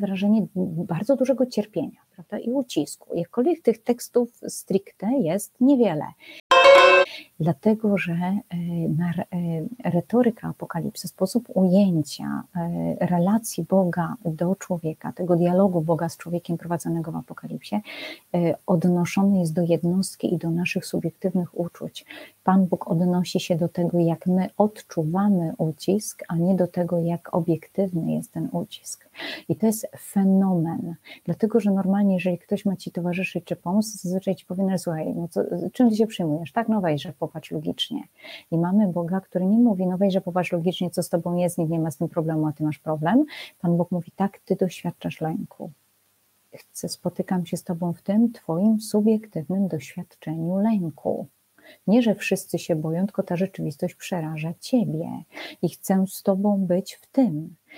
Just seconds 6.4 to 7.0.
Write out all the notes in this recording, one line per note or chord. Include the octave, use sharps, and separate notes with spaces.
A#3 C5
C#5
F#3 C5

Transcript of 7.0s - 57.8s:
dlatego że na e, retoryka Apokalipsy, sposób ujęcia relacji Boga do człowieka, tego dialogu Boga z człowiekiem prowadzonego w Apokalipsie, odnoszony jest do jednostki i do naszych subiektywnych uczuć. Pan Bóg odnosi się do tego, jak my odczuwamy ucisk, a nie do tego, jak obiektywny jest ten ucisk. I to jest fenomen, dlatego że normalnie, jeżeli ktoś ma ci towarzyszyć czy pomóc, zazwyczaj ci powie, no słuchaj, no co, czym ty się przyjmujesz? Tak, no weź, że popatrz logicznie. I mamy Boga, który nie mówi, no weź, że popatrz logicznie, co z tobą jest, nikt nie ma z tym problemu, a ty masz problem. Pan Bóg mówi, tak, ty doświadczasz lęku. Chcę, spotykam się z tobą w tym twoim subiektywnym doświadczeniu lęku. Nie, że wszyscy się boją, tylko ta rzeczywistość przeraża ciebie i chcę z tobą być w tym.